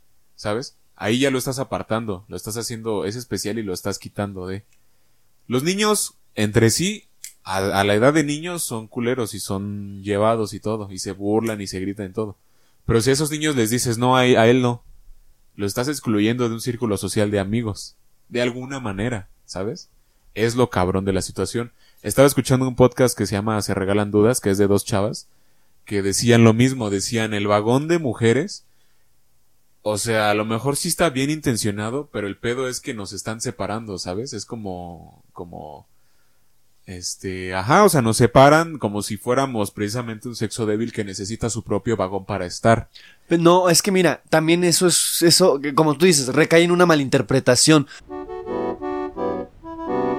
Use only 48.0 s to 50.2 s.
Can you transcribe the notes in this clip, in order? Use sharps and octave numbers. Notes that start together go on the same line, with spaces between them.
D4 F#4
F#4 A4
A2 G3 B3 F#4 A4
D4 F#4
G2 F#3 B3 E4 G4
E4
E4
C3 G3 B3 D4 F#4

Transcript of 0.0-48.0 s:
¿sabes? Ahí ya lo estás apartando, lo estás haciendo, es especial y lo estás quitando de. Los niños, entre sí, a, la edad de niños son culeros y son llevados y todo, y se burlan y se gritan y todo. Pero si a esos niños les dices, no, a él no, lo estás excluyendo de un círculo social de amigos, de alguna manera, ¿sabes? Es lo cabrón de la situación. Estaba escuchando un podcast que se llama Se regalan dudas, que es de dos chavas, que decían lo mismo, decían el vagón de mujeres, o sea, a lo mejor sí está bien intencionado, pero el pedo es que nos están separando, ¿sabes? Es como, como, este, ajá, o sea, nos separan como si fuéramos precisamente un sexo débil que necesita su propio vagón para estar. No, es que mira, también eso es, eso, como tú dices, recae en una malinterpretación,